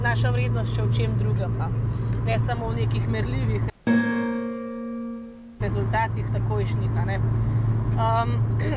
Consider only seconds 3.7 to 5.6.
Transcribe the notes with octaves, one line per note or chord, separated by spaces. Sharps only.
A#3 C5 C#5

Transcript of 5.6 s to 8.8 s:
rezultatih, takojšnjih. Um,